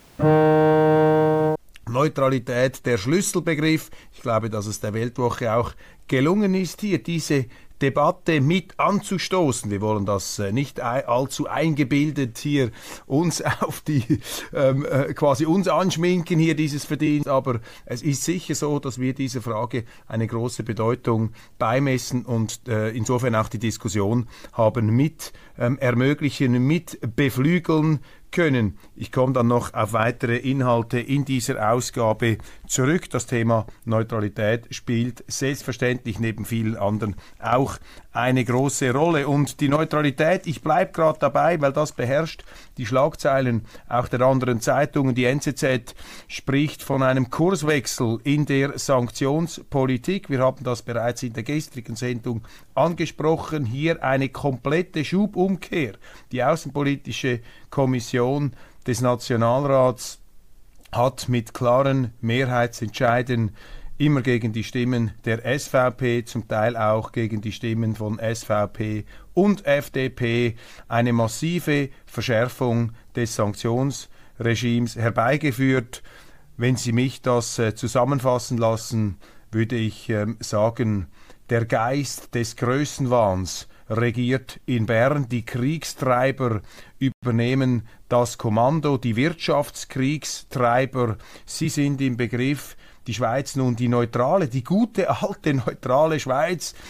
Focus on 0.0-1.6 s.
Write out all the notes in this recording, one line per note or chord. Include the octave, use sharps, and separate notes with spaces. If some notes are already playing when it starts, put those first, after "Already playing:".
D#3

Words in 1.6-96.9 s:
Neutralität der Schlüsselbegriff. Ich glaube, dass es der Weltwoche auch gelungen ist, hier diese Debatte mit anzustoßen. Wir wollen das äh, nicht allzu eingebildet hier uns auf die ähm, äh, quasi uns anschminken hier dieses Verdienst, aber es ist sicher so, dass wir dieser Frage eine große Bedeutung beimessen und äh, insofern auch die Diskussion haben mit ähm, ermöglichen, mit beflügeln können. Ich komme dann noch auf weitere Inhalte in dieser Ausgabe zurück. Das Thema Neutralität spielt selbstverständlich neben vielen anderen auch eine große Rolle. Und die Neutralität, ich bleibe gerade dabei, weil das beherrscht die Schlagzeilen auch der anderen Zeitungen. Die NZZ spricht von einem Kurswechsel in der Sanktionspolitik. Wir haben das bereits in der gestrigen Sendung angesprochen. Hier eine komplette Schubumkehr. Die Außenpolitische Kommission des Nationalrats hat mit klaren Mehrheitsentscheiden immer gegen die Stimmen der SVP, zum Teil auch gegen die Stimmen von SVP und FDP eine massive Verschärfung des Sanktionsregimes herbeigeführt. Wenn Sie mich das äh, zusammenfassen lassen, würde ich äh, sagen, der Geist des Größenwahns regiert in Bern. Die Kriegstreiber übernehmen das Kommando, die Wirtschaftskriegstreiber, sie sind im Begriff, die Schweiz nun die neutrale, die gute alte neutrale Schweiz